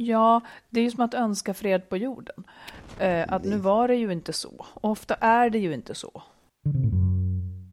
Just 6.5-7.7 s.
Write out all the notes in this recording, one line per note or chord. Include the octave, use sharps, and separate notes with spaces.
D3
C3
A2
F#2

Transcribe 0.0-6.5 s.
Ja, det är ju som att önska fred på jorden. Eh, att nu var det ju inte så. Och ofta är det ju inte så.